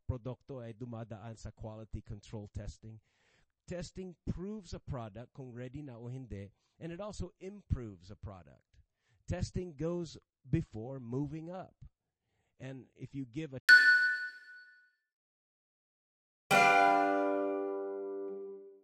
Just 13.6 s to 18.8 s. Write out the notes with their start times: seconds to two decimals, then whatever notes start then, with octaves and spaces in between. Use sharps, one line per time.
13.69 F#6 A6
16.51 G3 D4 B4 F5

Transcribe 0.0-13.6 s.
produkto ay dumadaan sa quality control testing. Testing proves a product kung ready na o hindi, and it also improves a product. Testing goes before moving up. And if you give a